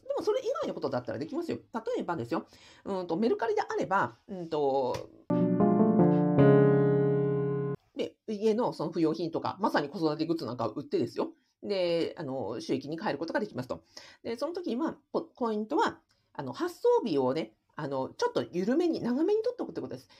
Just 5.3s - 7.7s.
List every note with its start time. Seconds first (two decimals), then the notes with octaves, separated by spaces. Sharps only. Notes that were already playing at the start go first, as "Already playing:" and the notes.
Already playing: B2 F3 D4
5.41 F#3
5.60 G#3 F4
5.79 A3
5.99 D3 F3
6.38 C#3 G#3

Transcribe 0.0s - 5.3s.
でもそれ以外のことだったらできますよ。例えばですよ。うんと、メルカリであれば、うんと、